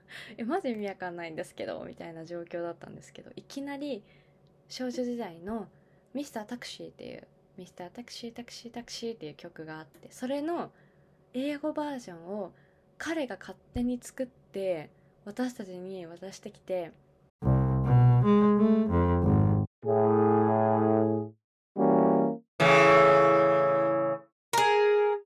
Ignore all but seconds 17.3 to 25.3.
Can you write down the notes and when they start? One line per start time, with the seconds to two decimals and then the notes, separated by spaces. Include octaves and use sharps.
17.43 C2
17.84 B2
18.25 G#3
18.58 A3
18.90 F2
19.23 G#1
19.85 A2 G#4
21.76 E3 G3 A#3 C#4 F#4
22.60 A2 C#3 E3
24.53 G#4 A#4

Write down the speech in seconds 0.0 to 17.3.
えマジ意味わかんないんですけどみたいな状況だったんですけどいきなり少女時代の「ミスタータクシー」っていう「ミスタータクシータクシータクシー」っていう曲があってそれの英語バージョンを彼が勝手に作って私たちに渡してきて